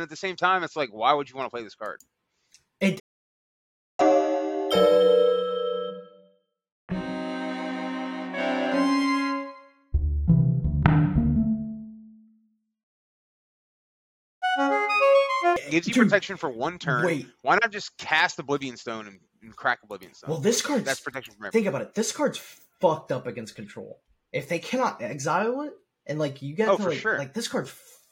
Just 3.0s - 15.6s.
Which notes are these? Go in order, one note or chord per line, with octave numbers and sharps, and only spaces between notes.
D#4 G4 C#5 D#5 F5 F#5
F#3 A#4 B4 D5 E6 G7
F#3 C4 D#4
C4 D4 E4 C#5
C#4 C6
D2
C3 E3 F3
D2
G2 D#3 F#3 D4
D2 A#3
A3
F#5
C#4
G#4
D#6
C#5
C#6
C6
F4